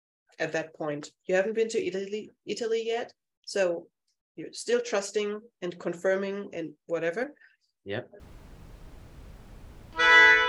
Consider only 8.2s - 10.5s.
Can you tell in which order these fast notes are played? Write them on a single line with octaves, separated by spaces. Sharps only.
E4 B4 A4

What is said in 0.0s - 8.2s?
at that point you haven't been to italy italy yet so you're still trusting and confirming and whatever Yep.